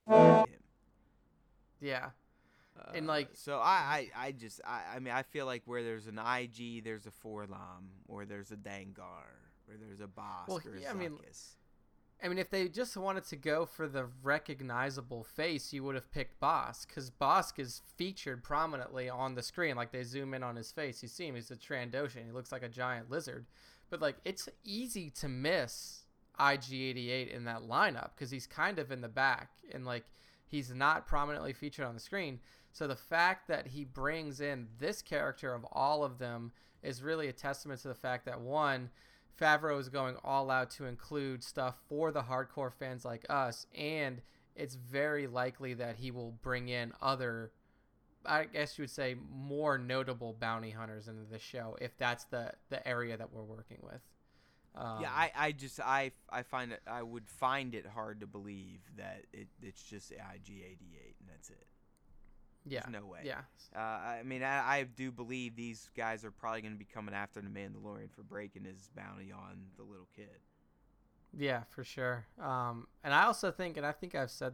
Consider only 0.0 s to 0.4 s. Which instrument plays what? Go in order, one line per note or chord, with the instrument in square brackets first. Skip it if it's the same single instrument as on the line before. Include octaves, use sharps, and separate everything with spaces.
[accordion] E2 B2 A3